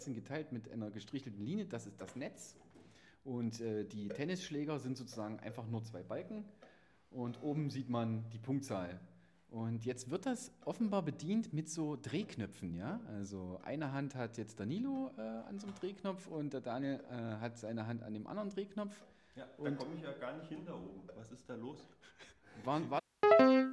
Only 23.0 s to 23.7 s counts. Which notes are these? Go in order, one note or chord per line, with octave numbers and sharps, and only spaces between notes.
G#4
E5
C4